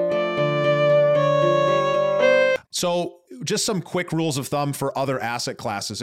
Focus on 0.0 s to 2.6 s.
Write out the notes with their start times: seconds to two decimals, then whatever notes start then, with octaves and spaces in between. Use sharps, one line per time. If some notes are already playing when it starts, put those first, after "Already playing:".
Already playing: F3 D4
0.11 A3 D5
0.37 D3
0.64 D3
0.90 D4
1.15 D3 C#5
1.42 F3
1.68 G3
1.94 G3
2.19 B3 C5